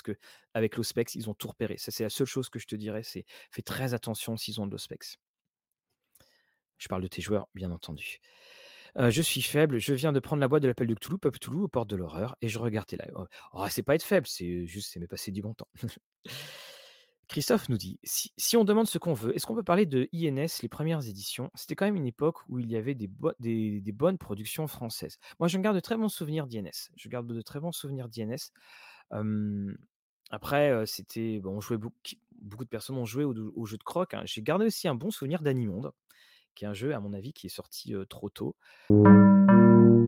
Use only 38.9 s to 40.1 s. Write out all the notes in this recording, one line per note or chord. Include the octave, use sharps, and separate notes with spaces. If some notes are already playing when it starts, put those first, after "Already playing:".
Already playing: G#2
G3
A#2 G3